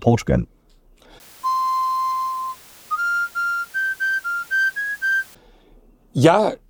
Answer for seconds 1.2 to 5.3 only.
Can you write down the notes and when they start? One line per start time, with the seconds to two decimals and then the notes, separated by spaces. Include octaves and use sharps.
1.43 C6
2.91 D#6
2.97 F6
3.35 F6
3.74 G6
3.99 G6
4.24 F6
4.50 G6
4.76 G#6
5.01 G6